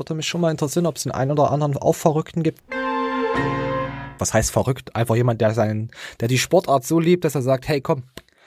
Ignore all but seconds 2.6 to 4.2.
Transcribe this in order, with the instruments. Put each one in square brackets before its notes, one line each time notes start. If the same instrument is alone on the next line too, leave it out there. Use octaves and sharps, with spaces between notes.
[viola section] C4 A#4 A5 [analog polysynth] C5
[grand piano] A#1 C#3 A#6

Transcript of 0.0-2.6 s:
Würde mich schon mal interessieren, ob es den einen oder anderen auch Verrückten gibt.